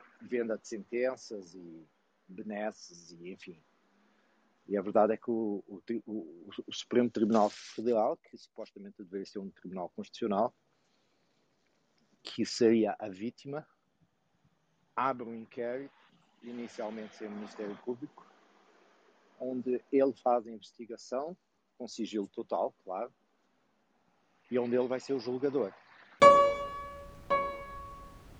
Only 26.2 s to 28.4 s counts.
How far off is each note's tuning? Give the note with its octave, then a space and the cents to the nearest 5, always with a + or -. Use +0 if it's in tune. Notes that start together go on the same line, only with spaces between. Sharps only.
C#5 +35
C#5 +10